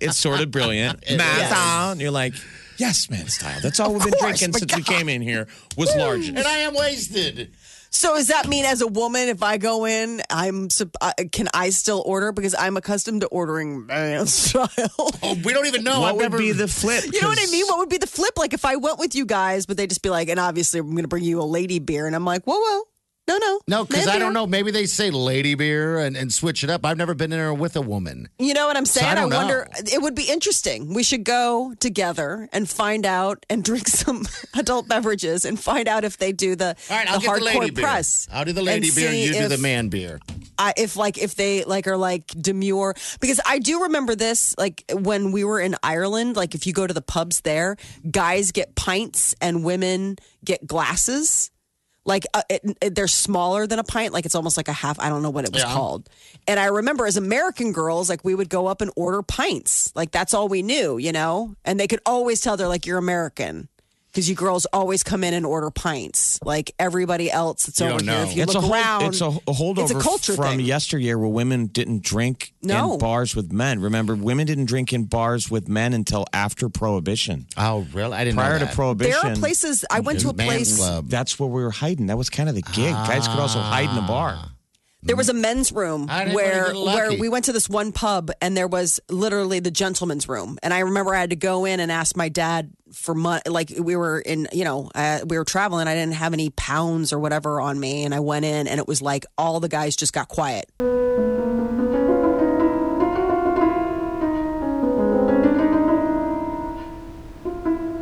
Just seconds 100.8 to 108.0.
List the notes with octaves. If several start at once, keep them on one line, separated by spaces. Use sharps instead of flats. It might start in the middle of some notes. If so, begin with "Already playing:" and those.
Already playing: B3
A3
A#3
A#3
B3
C#4
F4
E4
D#4
E4
F4
F#4
F4
F4
F4
E4
D#4
C#4
B3
G#3
C4
C#4
D4
D4
D#4
D#4
E4
F4
E4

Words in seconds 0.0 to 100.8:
It's sort of brilliant. man is. style. And you're like, yes, man style. That's all we've been course, drinking my since we came in here was large. And I am wasted. So does that mean, as a woman, if I go in, I'm uh, can I still order because I'm accustomed to ordering man style? Oh, we don't even know. what I've would never be the flip? You know what I mean? What would be the flip? Like if I went with you guys, but they'd just be like, and obviously I'm going to bring you a lady beer, and I'm like, whoa, whoa, no, no, No, because I don't know. Maybe they say lady beer and, and switch it up. I've never been in there with a woman. You know what I'm saying? I don't wonder. know. It would be interesting. We should go together and find out and drink some adult beverages and find out if they do the All right, I'll the get the lady hardcore beer. press. I'll do the lady and beer. You do the man beer. I, if like if they like are like demure because I do remember this like when we were in Ireland like if you go to the pubs there guys get pints and women get glasses like uh, it, it- they're smaller than a pint. Like it's almost like a half I don't know what it was Yeah. called. And I remember as American girls like we would go up and order pints. Like that's all we knew you know? And they could always tell they're like you're American because you girls always come in and order pints like everybody else that's You over don't here if you it's look a hold, around It's a, a holdover it's a culture from thing. yesteryear where women didn't drink No. in bars with men. Remember, women didn't drink in bars with men until after Prohibition. Oh, really? I didn't Prior know to that. Prohibition, There are places I went to a place. club. that's where we were hiding. That was kind of the gig. Guys could also hide in a bar. Ah. There was a men's room where wanna get lucky. where we went to this one pub and there was literally the gentleman's room. And I remember I had to go in and ask my dad for money. Like we were in, you know, uh, we were traveling. I didn't have any pounds or whatever on me, and I went in and it was like all the guys just got quiet.